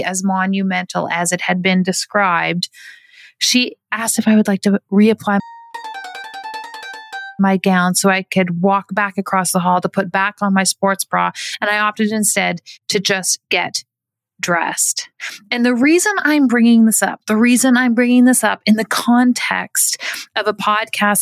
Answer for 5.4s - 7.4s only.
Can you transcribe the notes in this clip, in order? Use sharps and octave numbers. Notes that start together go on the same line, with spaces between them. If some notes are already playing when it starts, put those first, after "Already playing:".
Already playing: A#5
A#5
A5
G5
F#5
G5
A5
G5
A5
A5
A#5
A5
G5
A5
G5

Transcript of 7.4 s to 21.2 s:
my gown so I could walk back across the hall to put back on my sports bra. And I opted instead to just get dressed. And the reason I'm bringing this up, the reason I'm bringing this up in the context of a podcast